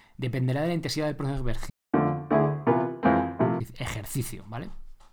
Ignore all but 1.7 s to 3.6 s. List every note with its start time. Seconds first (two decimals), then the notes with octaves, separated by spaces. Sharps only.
1.94 F2 D3 F3 A3
2.31 D2 D3 A3 E4 G#4
2.67 C3 E3 B3 F4 B4
3.03 F2 E3 G#3 C4
3.39 C3 F3 A3 E4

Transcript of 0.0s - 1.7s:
Dependerá de la intensidad del proceso de